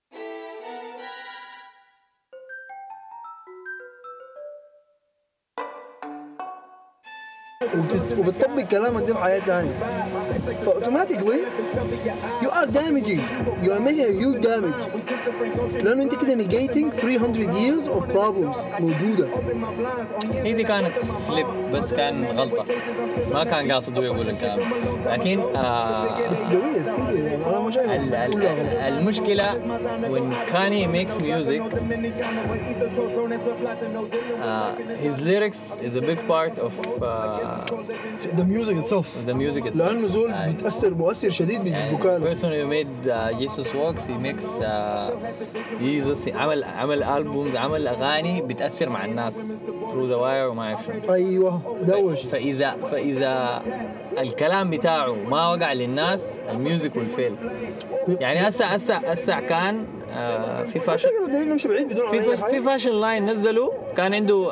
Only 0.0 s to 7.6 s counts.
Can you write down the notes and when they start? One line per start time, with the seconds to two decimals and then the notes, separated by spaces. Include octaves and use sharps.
0.12 E4 G4 A4
0.62 B3 A#4 F#5 A5
0.98 G5 B5 F6 F#6 G#6 A#6
2.33 C5
2.49 G6
2.69 G5
2.90 A5
3.11 A#5
3.24 E6
3.47 F#4
3.66 G6
3.80 B4
4.04 E6
4.20 C5
4.36 D5
5.58 B4 C5 D5
6.02 D3
6.39 F#4
7.04 A5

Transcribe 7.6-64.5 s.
وبت- وبتطبق كلامك ده في حياة ثانية فاوتوماتيكلي you are damaging you are making a huge damage لانه انت كده negating 300 years of problems موجوده هي دي كانت سليب بس كان غلطة ما كان قاصد هو يقول الكلام لكن آه بس جميل الثينك انا ما شايف ال- ال- كلها غلط. المشكلة when Kanye makes music uh, his lyrics is a big part of uh, the music itself the music itself لانه زول يعني- بيتاثر مؤثر شديد يعني بالفوكال person who made uh, Jesus Walks he makes uh, Jesus عمل عمل albums عمل أغاني بتأثر مع الناس through the wire وما شنو. أيوه ده فإذا فإذا الكلام بتاعه ما وقع للناس الميوزك والفيل يعني هسه هسه هسه كان آه في فاشن شكله دليل نمشي بعيد بدون في في فاشن لاين نزلوا كان عنده